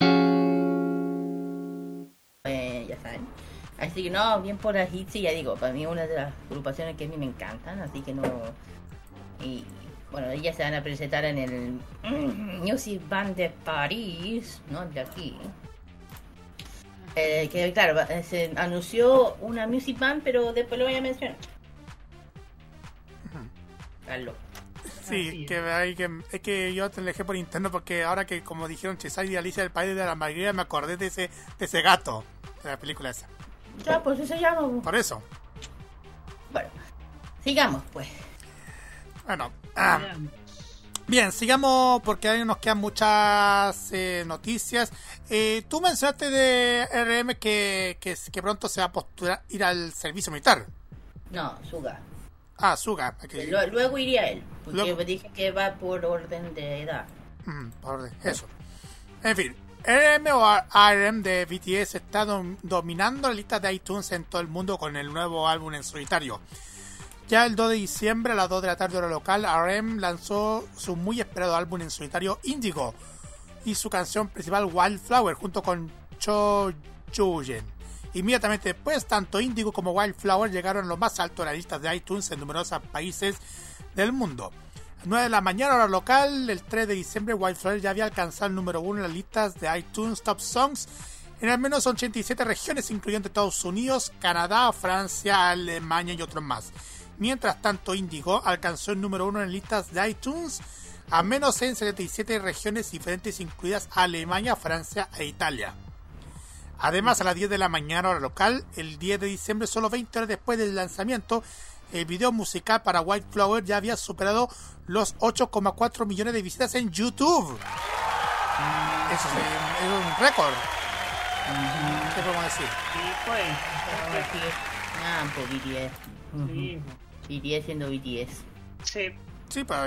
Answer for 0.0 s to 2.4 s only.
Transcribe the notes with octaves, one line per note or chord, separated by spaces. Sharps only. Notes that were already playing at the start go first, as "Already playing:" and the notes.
F3 C#4 F4 F#4 G#4 C#5